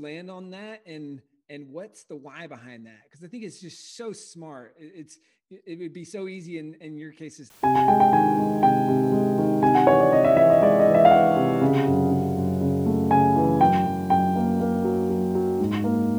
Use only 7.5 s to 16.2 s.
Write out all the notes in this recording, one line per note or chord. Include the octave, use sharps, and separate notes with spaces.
C3 G#5
G#5
G#3 G5
G5
D#3 G#5
G#3
C3 G5
C3
G#3
D#3
C3 G#5
F#5
E3 C#5
D5
C3 D#5
E5
E3 E5
D#5
G#3 D5
D#5
E3
E5
F5
E3 F#5
C3
C#3
F#2
C#3
F#2
C#3
A3
C#3 G#5
E3
F#2 G5
F#2
F#2 G5
A#3
A#3
F#3
F#3
F#3
G#2
A#3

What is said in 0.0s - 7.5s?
land on that? And and what's the why behind that? Because I think it's just so smart. It's it would be so easy in in your cases